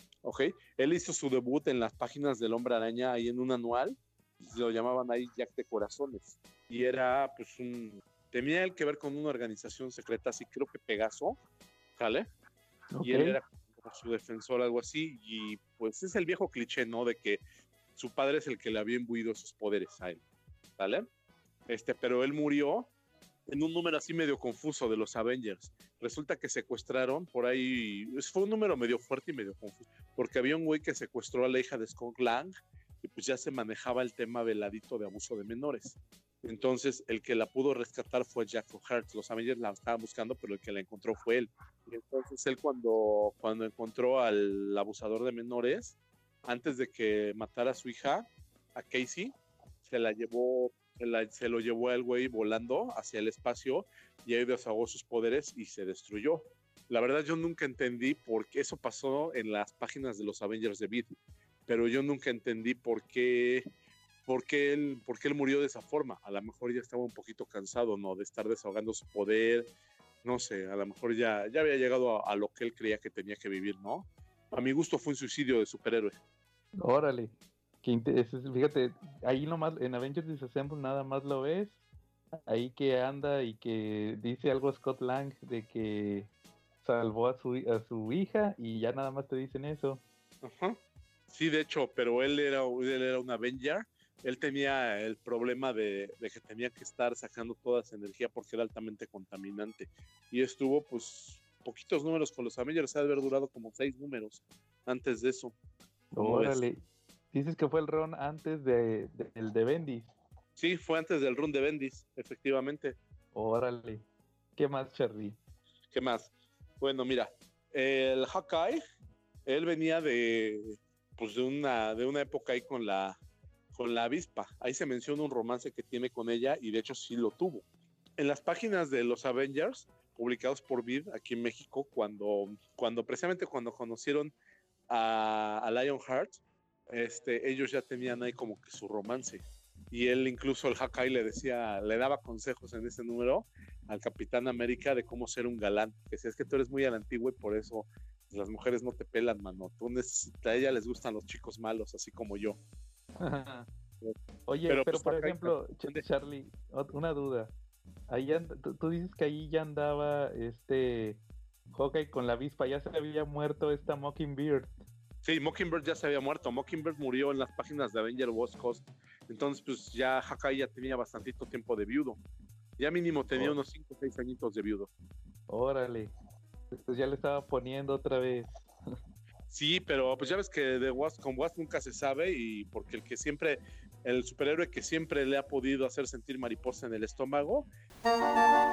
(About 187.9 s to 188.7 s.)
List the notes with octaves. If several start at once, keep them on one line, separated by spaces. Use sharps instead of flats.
A#3 A#5
D4 F#4
A#3 A5
D4 F#4